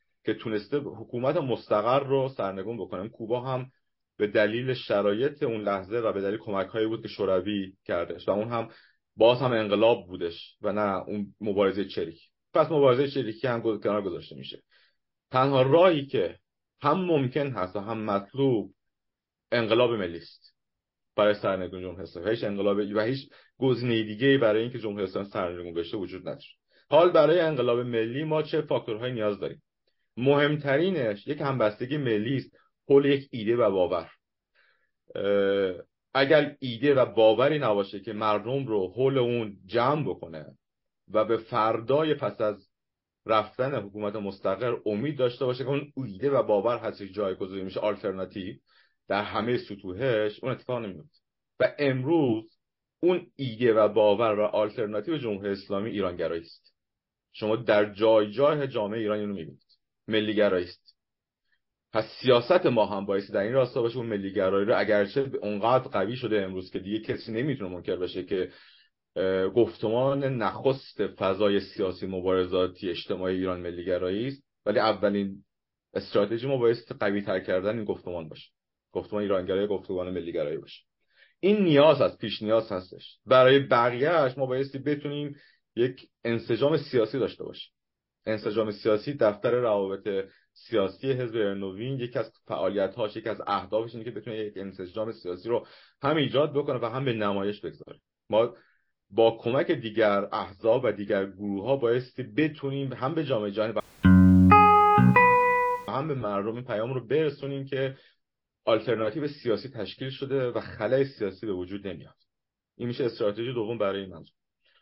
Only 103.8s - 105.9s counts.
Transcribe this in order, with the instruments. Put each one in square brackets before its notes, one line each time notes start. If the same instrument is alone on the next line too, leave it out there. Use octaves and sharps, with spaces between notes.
[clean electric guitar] F#2
G#4
B1
B4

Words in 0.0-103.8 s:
که تونسته حکومت مستقر رو سرنگون بکنه. کوبا هم به دلیل شرایط اون لحظه و به دلیل کمک هایی بود که شوروی کردش و اون هم باز هم انقلاب بودش و نه اون مبارزه چریکی. پس مبارزه چریکی هم کنار گذاشته میشه. تنها راهی که هم ممکن هست و هم مطلوب انقلاب ملی است برای سرنگون جمهوری هیچ انقلاب و هیچ گزینه دیگه برای اینکه جمهوری اسلامی سرنگون بشه وجود نداره. حال برای انقلاب ملی ما چه فاکتورهایی نیاز داریم؟ مهمترینش یک همبستگی ملی است. حول یک ایده و باور. اگر ایده و باوری نباشه که مردم رو حول اون جمع بکنه و به فردای پس از رفتن حکومت مستقر امید داشته باشه که اون ایده و باور هستش جایگزین میشه آلترناتیو در همه سطوحش اون اتفاق نمیفته. و امروز اون ایده و باور و آلترناتیو جمهوری اسلامی ایرانگرایی است. شما در جای جای جامعه ایران اینو می‌بینید. ملیگرایی است. پس سیاست ما هم باید در این راستا باشه اون ملیگرایی رو اگرچه اونقدر قوی شده امروز که دیگه کسی نمی‌تونه منکر بشه که گفتمان نخست فضای سیاسی مبارزاتی اجتماعی ایران ملیگرایی است. ولی اولین استراتژی ما باید قوی تر کردن این گفتمان باشه. گفتمان ایرانگرایی گفتمان ملیگرایی باشه. این نیاز هست پیش نیاز هستش. برای بقیهش ما بایستی بتونیم یک انسجام سیاسی داشته باشیم. انسجام سیاسی دفتر روابط سیاسی حزب نوین یکی از فعالیت هاش یکی از اهدافش اینه که بتونه یک انسجام سیاسی رو هم ایجاد بکنه و هم به نمایش بگذاره. ما با کمک دیگر احزاب و دیگر گروه ها بایستی بتونیم هم به جامعه جهانی و